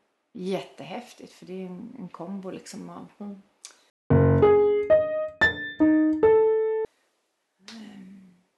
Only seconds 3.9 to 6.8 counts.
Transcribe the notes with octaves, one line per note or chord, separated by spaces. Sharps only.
F#1
G#4
D#5
A6
D#4
A4